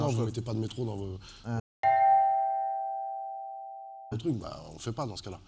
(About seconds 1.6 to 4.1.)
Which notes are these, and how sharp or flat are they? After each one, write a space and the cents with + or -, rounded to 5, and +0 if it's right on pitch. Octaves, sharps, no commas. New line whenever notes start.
E5 +0 G5 -5